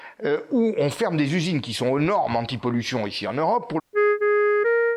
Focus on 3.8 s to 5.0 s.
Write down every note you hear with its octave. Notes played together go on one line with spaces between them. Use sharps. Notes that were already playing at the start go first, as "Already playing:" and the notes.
G#4
G#4
A#4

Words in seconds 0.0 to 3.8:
euh, où on ferme des usines qui sont aux normes anti-pollution ici en Europe pour